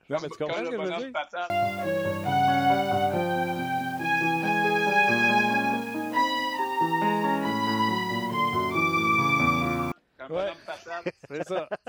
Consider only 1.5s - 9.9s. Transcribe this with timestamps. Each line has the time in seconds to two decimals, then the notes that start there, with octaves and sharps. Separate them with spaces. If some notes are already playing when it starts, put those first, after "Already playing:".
Already playing: G2 F4 F5
1.62 G2
1.83 E3 C#5
2.05 G2
2.26 C#3 F#5
2.48 C#4
2.70 G3
2.91 G2
3.13 F3 G5
3.35 C4
3.56 C3
3.78 C3
3.99 E3 G#5
4.21 E3
4.43 G#3 G#5
4.64 G#4
4.86 G3
5.08 A#2
5.29 G#3
5.50 C#4
5.72 A#3
5.94 D#4
6.15 C4 B5
6.37 C4
6.58 G4 A#5
6.81 E3
7.01 G#3
7.24 C#4
7.45 A2 B5
7.67 A2
7.88 F#3
8.10 A#2
8.31 D3 C6
8.53 F#2
8.75 E3 D6
8.96 A2
9.18 C#3
9.39 E2
9.61 F4